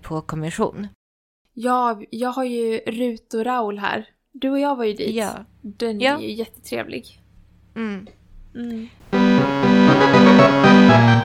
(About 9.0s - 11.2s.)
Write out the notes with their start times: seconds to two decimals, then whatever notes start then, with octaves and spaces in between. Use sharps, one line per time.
9.13 G3 B3
9.38 C#3
9.63 G3 B3
9.88 C#3 D#4 G4
10.01 G#4 B4
10.13 G3 B3 B4 D#5
10.26 A#4 C#5
10.39 C#3 C#5 E5
10.64 G3 B3 D#5 G5
10.89 A#2 E5 G#5
11.08 G5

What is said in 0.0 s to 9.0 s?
på kommission. Ja, jag har ju Rut och Raul här. Du och jag var ju dit. Ja. Den Ja. är ju jättetrevlig. Mm. Mm.